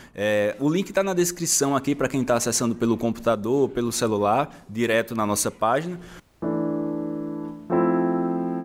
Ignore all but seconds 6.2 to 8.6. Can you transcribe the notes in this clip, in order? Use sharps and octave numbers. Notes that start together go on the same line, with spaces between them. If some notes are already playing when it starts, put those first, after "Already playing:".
E3 A3 D4
F3 A3 C4 E4